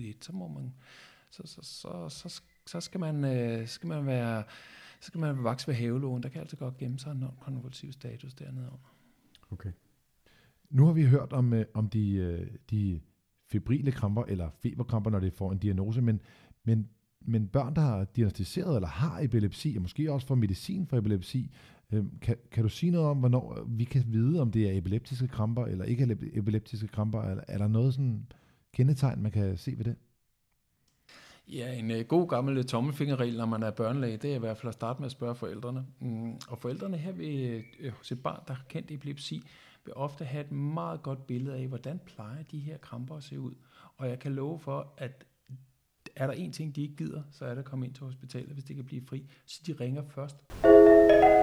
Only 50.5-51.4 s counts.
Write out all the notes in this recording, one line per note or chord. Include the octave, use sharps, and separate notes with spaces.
E4 G#4 C5 E5
E5
D#5
F#5